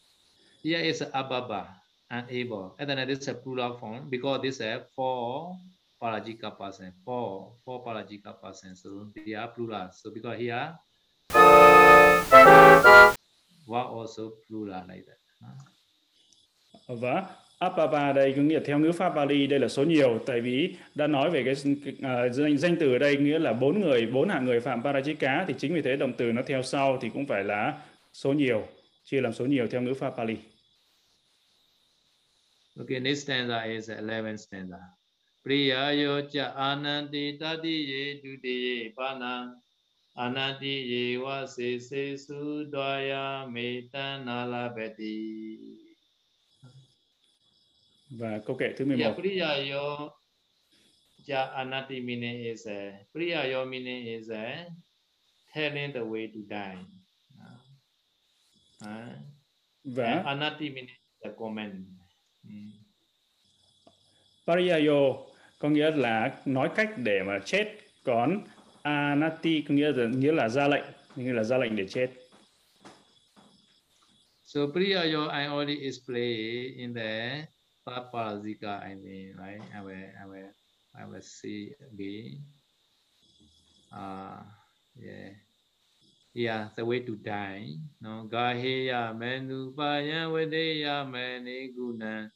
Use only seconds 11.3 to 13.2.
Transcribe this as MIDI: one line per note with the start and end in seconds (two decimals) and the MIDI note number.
11.35 12.18 46
11.35 12.18 50
11.35 12.18 53
11.35 12.18 69
11.35 12.18 81
11.35 12.18 87
12.32 12.42 60
12.32 12.42 69
12.32 12.42 76
12.45 12.74 45
12.45 12.74 49
12.45 12.74 52
12.45 12.74 57
12.45 12.74 67
12.84 13.05 47
12.84 13.05 56
12.84 13.05 83
12.84 13.05 86
12.84 13.05 89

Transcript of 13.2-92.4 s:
were also plural like that. Và Apapa đây có nghĩa theo ngữ pháp Bali đây là số nhiều tại vì đã nói về cái uh, danh, danh từ ở đây nghĩa là bốn người bốn hạng người phạm parajika thì chính vì thế động từ nó theo sau thì cũng phải là số nhiều, chia làm số nhiều theo ngữ pháp Pali. Okay, next stanza is 11 stanza. Priya yocha ananti tati ye dutiye pana ananti ye wa se se su dvaya metana labati. Và câu kệ thứ 11. Yeah, Priya yo ja anati meaning is a Priya yo meaning is a telling the way to die uh, và anati meaning is a comment. Mm. Pariyayo có nghĩa là nói cách để mà chết. Còn anati có nghĩa là nghĩa là ra lệnh. Nghĩa là ra lệnh để chết. So priyayo I already explained in the Paparajika I mean right? I will I will I will see again. Uh yeah yeah the way to die no gaheya manupaya vadeya maniguna